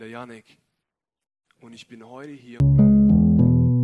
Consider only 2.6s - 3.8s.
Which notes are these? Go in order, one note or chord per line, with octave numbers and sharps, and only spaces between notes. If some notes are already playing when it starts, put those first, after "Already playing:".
Already playing: C#2 C#3
G#3
E2
B2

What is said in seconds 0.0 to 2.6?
der Janik und ich bin heute hier,